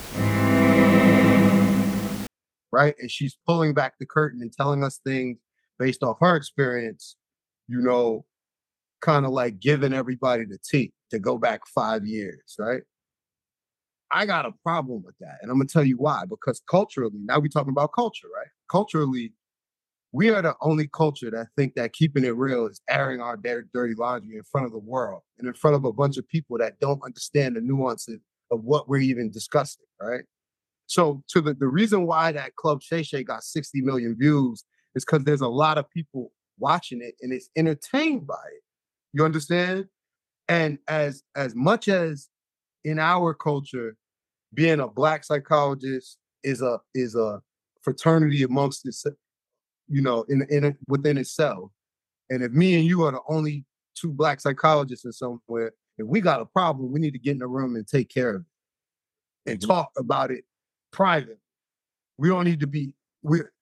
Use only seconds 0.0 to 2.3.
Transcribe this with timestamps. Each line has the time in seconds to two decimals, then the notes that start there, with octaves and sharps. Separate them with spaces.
0.14 G#2 E3 G3 C4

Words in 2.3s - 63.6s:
Right. And she's pulling back the curtain and telling us things based off her experience, you know, kind of like giving everybody the tea to go back five years, right? I got a problem with that. And I'm gonna tell you why. Because culturally, now we're talking about culture, right? Culturally, we are the only culture that think that keeping it real is airing our dir- dirty laundry in front of the world and in front of a bunch of people that don't understand the nuances of what we're even discussing, right? So to the, the reason why that Club Shay Shay got 60 million views is because there's a lot of people watching it and it's entertained by it. You understand? And as as much as in our culture, being a black psychologist is a is a fraternity amongst its, you know, in in it within itself. And if me and you are the only two black psychologists in somewhere, if we got a problem, we need to get in a room and take care of it and mm-hmm. talk about it private. We don't need to be we